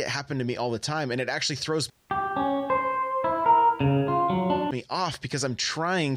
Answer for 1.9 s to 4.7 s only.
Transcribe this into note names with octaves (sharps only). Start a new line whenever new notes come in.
G4
C#4
C5
E4
A#4
C#3
F4
F#3
D4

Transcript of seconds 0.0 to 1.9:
it happen to me all the time, and it actually throws